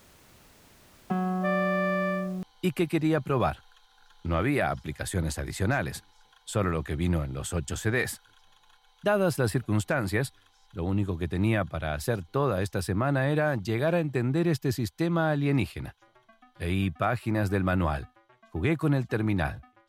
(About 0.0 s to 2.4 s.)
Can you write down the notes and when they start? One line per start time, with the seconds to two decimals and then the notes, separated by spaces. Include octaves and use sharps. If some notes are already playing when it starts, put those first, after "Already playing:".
1.10 F#3
1.43 D5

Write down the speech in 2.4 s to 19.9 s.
y que quería probar. No había aplicaciones adicionales, solo lo que vino en los 8 CDs. Dadas las circunstancias, lo único que tenía para hacer toda esta semana era llegar a entender este sistema alienígena. Leí páginas del manual, jugué con el terminal.